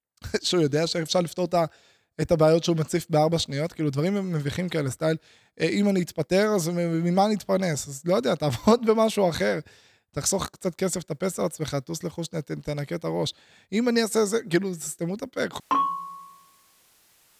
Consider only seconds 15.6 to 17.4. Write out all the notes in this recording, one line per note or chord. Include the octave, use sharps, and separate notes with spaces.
C6 C#6